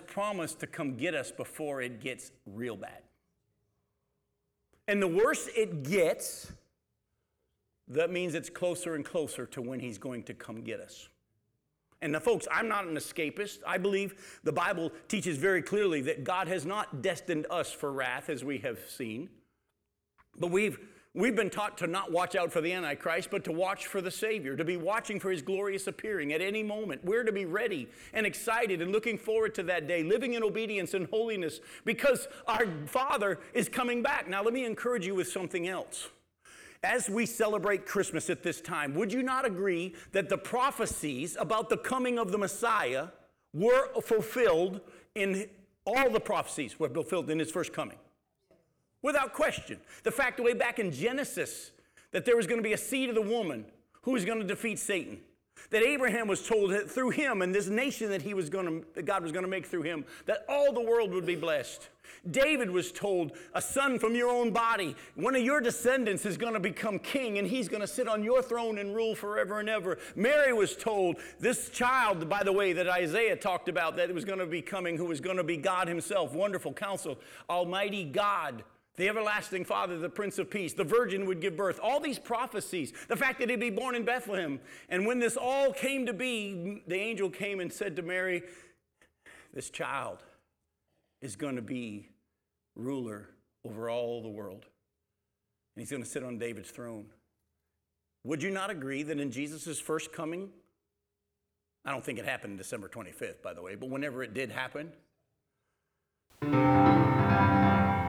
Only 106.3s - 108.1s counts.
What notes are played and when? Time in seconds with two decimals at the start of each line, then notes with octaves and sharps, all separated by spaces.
106.42 D3
106.53 C3
106.64 F2
106.74 G2
106.86 A2
106.96 C3
107.07 D3
107.19 G2
107.30 G2
107.40 G2
107.51 F2
107.62 G2
107.73 F2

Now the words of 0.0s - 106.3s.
promised to come get us before it gets real bad. And the worse it gets, that means it's closer and closer to when He's going to come get us. And the folks, I'm not an escapist. I believe the Bible teaches very clearly that God has not destined us for wrath, as we have seen. But we've We've been taught to not watch out for the Antichrist, but to watch for the Savior, to be watching for His glorious appearing at any moment. We're to be ready and excited and looking forward to that day, living in obedience and holiness because our Father is coming back. Now, let me encourage you with something else. As we celebrate Christmas at this time, would you not agree that the prophecies about the coming of the Messiah were fulfilled in all the prophecies were fulfilled in his first coming? Without question. The fact way back in Genesis that there was going to be a seed of the woman who was going to defeat Satan. That Abraham was told that through him and this nation that he was going to, God was going to make through him, that all the world would be blessed. David was told, a son from your own body, one of your descendants is going to become king and he's going to sit on your throne and rule forever and ever. Mary was told, this child, by the way, that Isaiah talked about, that was going to be coming, who was going to be God himself, wonderful counsel, almighty God the everlasting Father, the Prince of Peace, the virgin would give birth, all these prophecies, the fact that he'd be born in Bethlehem. And when this all came to be, the angel came and said to Mary, This child is going to be ruler over all the world, and he's going to sit on David's throne. Would you not agree that in Jesus' first coming, I don't think it happened December 25th, by the way, but whenever it did happen,